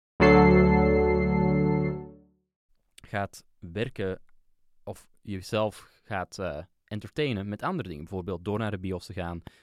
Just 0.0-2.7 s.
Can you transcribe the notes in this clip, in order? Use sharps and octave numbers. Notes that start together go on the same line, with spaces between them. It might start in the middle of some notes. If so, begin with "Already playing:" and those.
D2 D3 F#3 A4 C7